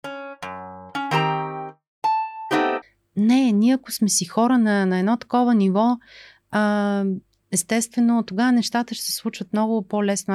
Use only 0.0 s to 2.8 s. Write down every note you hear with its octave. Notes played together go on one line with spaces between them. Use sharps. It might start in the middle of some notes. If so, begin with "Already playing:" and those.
C#4
F#2
C#4
D#3 C4 G4 A#5
A5
A3 B3 C4 D#4 G4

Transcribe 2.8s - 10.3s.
Не, ние ако сме си хора на, на едно такова ниво, а, естествено, тогава нещата ще се случват много по-лесно.